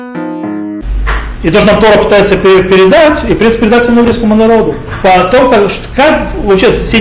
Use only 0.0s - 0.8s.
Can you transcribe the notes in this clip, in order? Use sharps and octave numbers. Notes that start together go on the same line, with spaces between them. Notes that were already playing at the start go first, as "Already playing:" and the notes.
Already playing: B3
F3 D#4
G#2 D#4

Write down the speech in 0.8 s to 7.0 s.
и то, что нам Тора пытается передать, и в принципе передать всему еврейскому народу. По тому, как, как вообще все